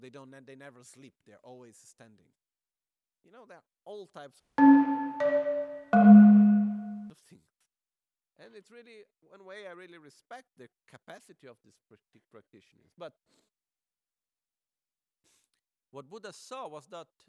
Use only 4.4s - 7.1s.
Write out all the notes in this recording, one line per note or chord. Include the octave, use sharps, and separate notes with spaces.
C#4
D5
G#3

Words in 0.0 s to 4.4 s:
they don't they never sleep. They're always standing. You know, there are all types